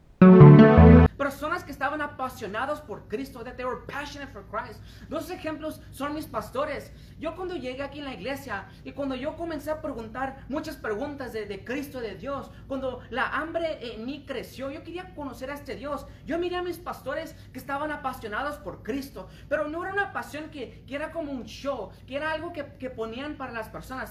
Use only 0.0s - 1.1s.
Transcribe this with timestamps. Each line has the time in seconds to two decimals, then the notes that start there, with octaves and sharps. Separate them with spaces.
0.22 F#3 A3
0.40 D3
0.59 A3 B3
0.77 E2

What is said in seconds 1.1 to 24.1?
Personas que estaban apasionados por Cristo, that they were passionate for Christ. Los ejemplos son mis pastores. Yo cuando llegué aquí en la iglesia y cuando yo comencé a preguntar muchas preguntas de, de Cristo, de Dios, cuando la hambre en mí creció, yo quería conocer a este Dios. Yo miré a mis pastores que estaban apasionados por Cristo, pero no era una pasión que, que era como un show, que era algo que, que, ponían para las personas,